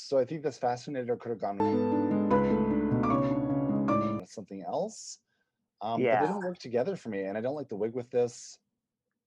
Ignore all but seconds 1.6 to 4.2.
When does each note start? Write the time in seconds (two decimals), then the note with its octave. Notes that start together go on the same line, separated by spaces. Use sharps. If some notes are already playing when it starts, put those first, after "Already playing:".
Already playing: G#2 A4 A5
1.72 B3
1.92 D4
2.11 G#3
2.30 C#2 B4 B5
2.50 A3
2.70 D4
2.91 B2
3.03 D6
3.10 C#3 C#5 C#6
3.30 D4
3.49 C#3
3.69 G#3
3.88 A2 D5 D6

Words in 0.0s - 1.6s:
So I think this fascinator could have gone